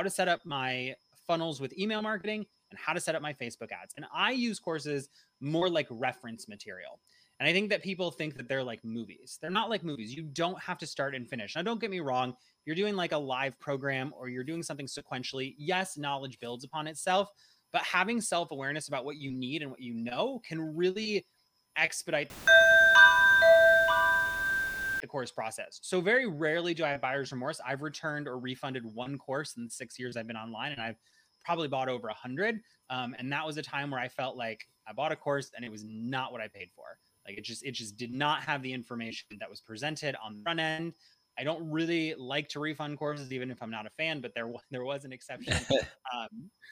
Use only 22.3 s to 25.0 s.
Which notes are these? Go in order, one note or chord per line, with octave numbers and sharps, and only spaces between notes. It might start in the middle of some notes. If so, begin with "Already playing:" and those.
E5 G6
B5 D6 F#6 G6
E5
B5 D6 F#6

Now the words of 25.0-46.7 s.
the course process. So very rarely do I have buyer's remorse. I've returned or refunded one course in the six years I've been online, and I've probably bought over a hundred. Um, and that was a time where I felt like I bought a course and it was not what I paid for. Like it just it just did not have the information that was presented on the front end. I don't really like to refund courses, even if I'm not a fan, but there there was an exception. um,